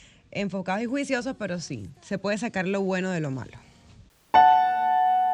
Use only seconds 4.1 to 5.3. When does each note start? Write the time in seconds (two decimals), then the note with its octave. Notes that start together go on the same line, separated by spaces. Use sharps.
4.34 F#5 A5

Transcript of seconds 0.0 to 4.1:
enfocados y juiciosos, pero sí, se puede sacar lo bueno de lo malo.